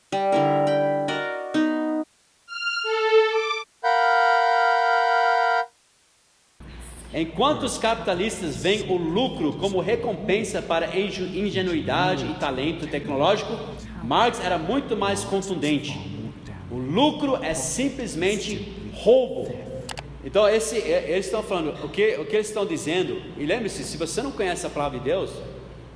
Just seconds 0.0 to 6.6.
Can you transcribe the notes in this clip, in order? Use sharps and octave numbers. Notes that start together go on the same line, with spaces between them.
G3
D3 E4 A#4
G5 B5
F#4 A#4 D5 D#5
B3 D#4
F6
A4
D6
A#4 F5 F#5 B5 G6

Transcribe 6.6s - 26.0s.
Enquanto os capitalistas veem o lucro como recompensa para ingenuidade e talento tecnológico, Marx era muito mais contundente. O lucro é simplesmente roubo. Então, esse, é, eles estão falando, o que, o que eles estão dizendo, e lembre-se: se você não conhece a palavra de Deus,